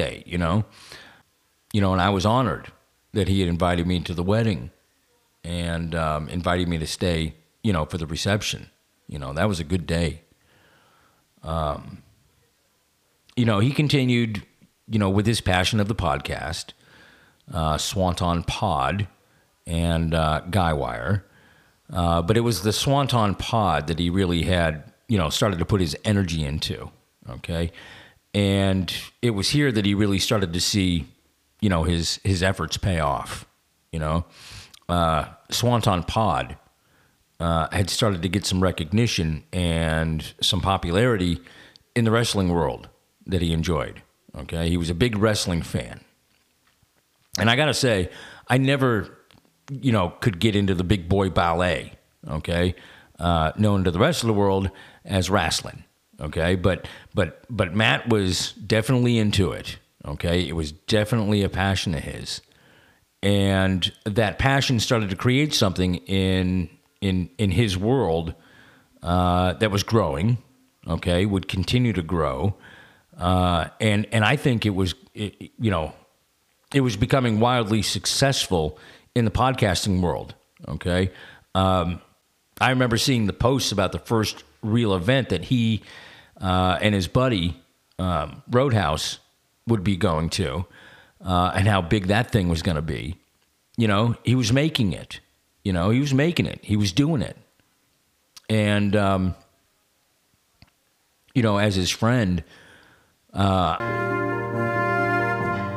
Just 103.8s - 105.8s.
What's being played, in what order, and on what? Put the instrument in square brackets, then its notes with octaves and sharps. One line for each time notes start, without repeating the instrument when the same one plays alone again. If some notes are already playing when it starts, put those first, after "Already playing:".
Already playing: [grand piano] A#2 [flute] F4
[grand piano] G3
D4
A#4
[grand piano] A#2 [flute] F4
[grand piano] G3
D4
A#4
[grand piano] G2 [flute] F4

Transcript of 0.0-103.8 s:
day, you know, you know, and I was honored that he had invited me to the wedding, and um, invited me to stay, you know, for the reception. You know, that was a good day. Um, you know, he continued, you know, with his passion of the podcast, uh, Swanton Pod and uh, Guywire. Uh, but it was the Swanton Pod that he really had, you know, started to put his energy into. Okay. And it was here that he really started to see, you know, his, his efforts pay off. You know, uh, Swanton Pod uh, had started to get some recognition and some popularity in the wrestling world that he enjoyed. Okay, he was a big wrestling fan, and I gotta say, I never, you know, could get into the big boy ballet. Okay, uh, known to the rest of the world as wrestling. Okay, but but but Matt was definitely into it. Okay, it was definitely a passion of his, and that passion started to create something in in in his world uh, that was growing. Okay, would continue to grow uh, and and I think it was it, you know it was becoming wildly successful in the podcasting world. Okay, um, I remember seeing the posts about the first real event that he uh, and his buddy um, Roadhouse would be going to, uh, and how big that thing was going to be. You know, he was making it. You know, he was making it. He was doing it, and um, you know, as his friend uh,